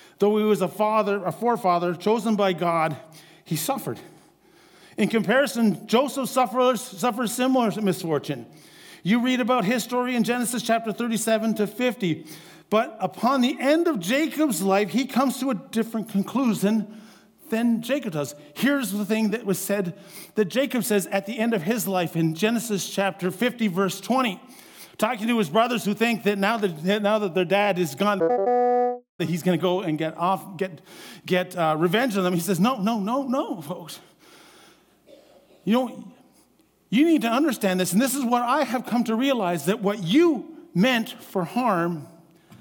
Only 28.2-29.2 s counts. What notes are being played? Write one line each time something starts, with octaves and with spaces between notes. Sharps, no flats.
E3
B3
G3
B3